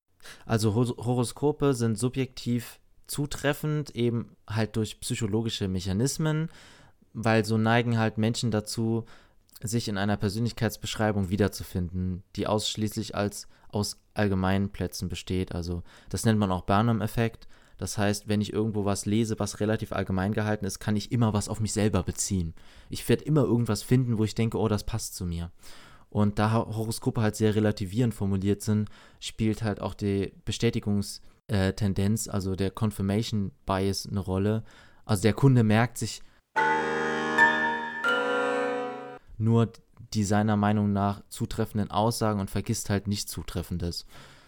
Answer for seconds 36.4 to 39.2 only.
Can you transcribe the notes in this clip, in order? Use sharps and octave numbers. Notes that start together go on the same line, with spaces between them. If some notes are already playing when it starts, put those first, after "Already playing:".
D#2 G#3 A#4 A5 F#6 B6
A#5 G#6 A6
C#3 A3 B3 F6 F#7